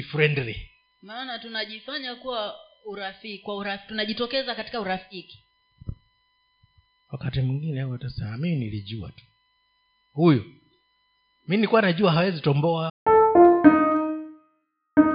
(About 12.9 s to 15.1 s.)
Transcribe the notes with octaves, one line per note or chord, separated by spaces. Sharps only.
A4
F4
D#4
D#4